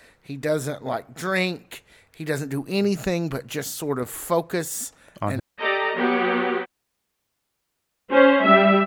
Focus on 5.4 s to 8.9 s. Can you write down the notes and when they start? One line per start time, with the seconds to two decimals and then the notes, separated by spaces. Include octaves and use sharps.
5.60 G4 A4 D5 D#5 A#5
5.93 F#3 B3 G4
8.12 C#4 C5
8.43 G3 E5